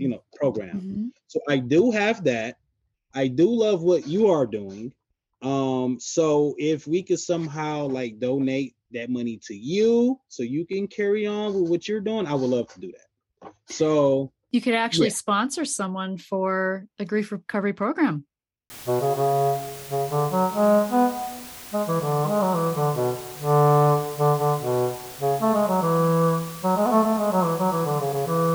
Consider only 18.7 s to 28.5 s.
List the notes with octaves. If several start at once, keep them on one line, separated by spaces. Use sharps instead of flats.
B2
C#3
C#3
C#3
D3
F#3
G#3
B3
G#3
E3
D3
G#3
F#3
E3
D3
B2
D3
D3
D3
B2
C#3
A3
G#3
F#3
E3
F#3
G#3
B3
A3
A3
G#3
F#3
E3
F#3
E3
D3
C#3
C#3
E3